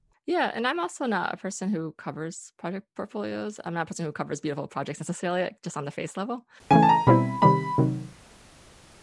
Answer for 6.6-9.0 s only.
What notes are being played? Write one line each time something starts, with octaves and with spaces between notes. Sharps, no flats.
C#3 E3 A3 G#5
A5
A#5
B2 G3 C4 E4 B5
C3 D#3 G3 B5
C3 D#3 F#3